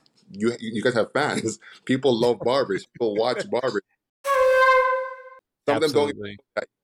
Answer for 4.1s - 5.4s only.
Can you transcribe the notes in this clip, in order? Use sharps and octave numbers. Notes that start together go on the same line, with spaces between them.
C#5
C5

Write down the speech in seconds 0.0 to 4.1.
you you guys have fans. People love barbers. People watch barbers.